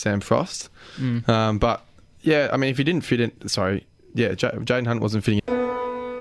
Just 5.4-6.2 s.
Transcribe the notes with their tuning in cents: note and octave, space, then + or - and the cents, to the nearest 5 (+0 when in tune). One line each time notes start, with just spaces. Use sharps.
B3 +0 A4 +0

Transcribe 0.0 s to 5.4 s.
Sam Frost. Mm. Um, but yeah, I mean, if he didn't fit in, sorry, yeah, J- Jayden Hunt wasn't fitting